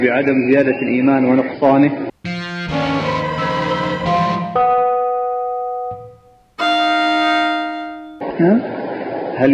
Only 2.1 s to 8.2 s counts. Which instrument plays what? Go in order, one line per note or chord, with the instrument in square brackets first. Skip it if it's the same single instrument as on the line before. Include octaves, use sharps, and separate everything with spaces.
[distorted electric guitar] F3
[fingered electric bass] D#2 [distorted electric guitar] F3 B3 [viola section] A#3 C#4 D4
[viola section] D#3 C5 B5
[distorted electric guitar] F2 C#3 [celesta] E6 G#6
[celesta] E6 G7
[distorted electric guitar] G#2 G3 [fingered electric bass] E3 F3 [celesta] F5 C6
[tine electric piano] B4 F#5 D#6
[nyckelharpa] D#4 F5